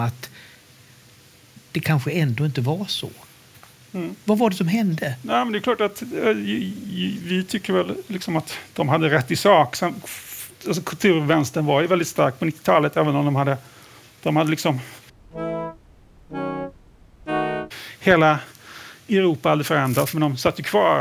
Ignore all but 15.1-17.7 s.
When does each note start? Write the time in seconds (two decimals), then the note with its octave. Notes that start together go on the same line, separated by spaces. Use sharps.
15.33 E3 A3 E4
16.31 D#3 F#3 C#4
17.28 D#3 A3 D#4 F#4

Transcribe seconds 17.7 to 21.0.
hela Europa aldrig förändrats, men de satt ju kvar.